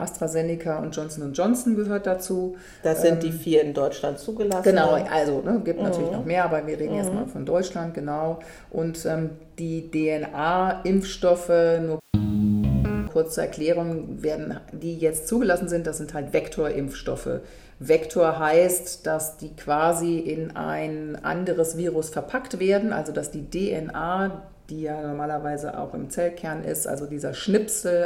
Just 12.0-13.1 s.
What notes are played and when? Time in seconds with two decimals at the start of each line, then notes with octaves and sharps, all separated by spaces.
12.14 G#2
12.63 C2
12.85 G#3